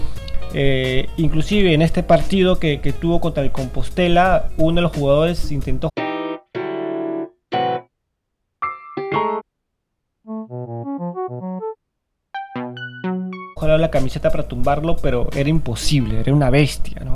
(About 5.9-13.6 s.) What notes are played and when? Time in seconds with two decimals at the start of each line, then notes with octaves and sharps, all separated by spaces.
5.97 E3 D#4 G4
6.55 D3 F#3 G3 E4
7.52 A2 C3 E3 F#3 B4 F#5
8.62 D6 E6 C7
8.97 G4
9.12 G#3 A3 A#5 C#6 C7
10.27 A3
10.49 B2
10.66 A#2
10.85 C#4
10.99 F3
11.15 F#4
11.29 B2
11.41 F#3
11.61 A4
12.34 G5
12.56 B2
12.77 F#6
13.04 F#3
13.33 C#6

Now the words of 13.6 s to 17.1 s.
jalar la camiseta para tumbarlo, pero era imposible, era una bestia.